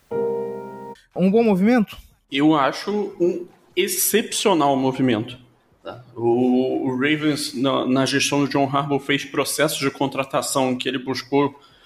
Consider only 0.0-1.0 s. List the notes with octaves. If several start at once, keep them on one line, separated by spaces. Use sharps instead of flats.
C2 C3 G#3 C4 A#4 A#5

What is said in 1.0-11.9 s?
Um bom movimento? Eu acho um excepcional movimento. Tá? O, o, Ravens, na, na, gestão do John Harbaugh, fez processos de contratação que ele buscou